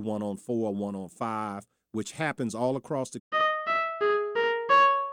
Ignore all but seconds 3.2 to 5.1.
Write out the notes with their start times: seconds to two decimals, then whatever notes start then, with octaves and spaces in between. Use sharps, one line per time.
3.33 D#5
3.67 E5
4.01 G#4
4.36 A#4
4.69 C#5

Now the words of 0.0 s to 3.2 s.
one on four, one on five, which happens all across the